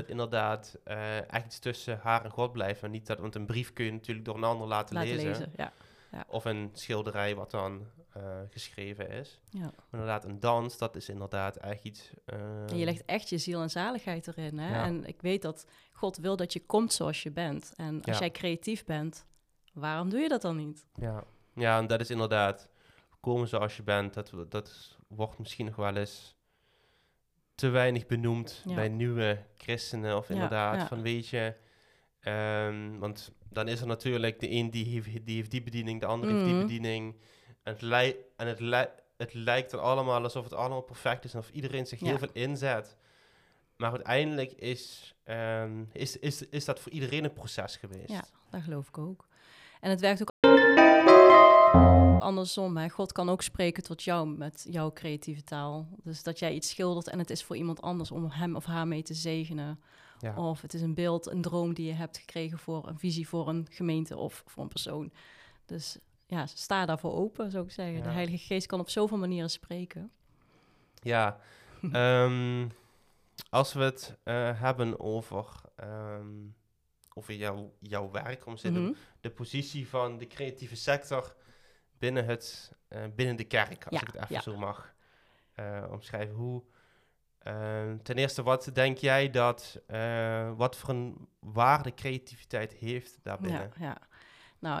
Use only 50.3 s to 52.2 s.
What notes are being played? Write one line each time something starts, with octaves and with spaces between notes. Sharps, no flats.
C#4 A#4 C5
A6
E4 D#5 G5
F#4 C#5 D#5 E5 C6 D#6
D#5 E5 C6
F2